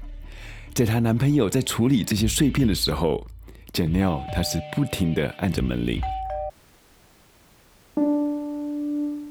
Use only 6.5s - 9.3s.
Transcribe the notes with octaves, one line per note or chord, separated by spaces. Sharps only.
D4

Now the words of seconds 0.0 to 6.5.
在她男朋友在处理这些碎片的时候，Janelle 她是不停的按着门铃，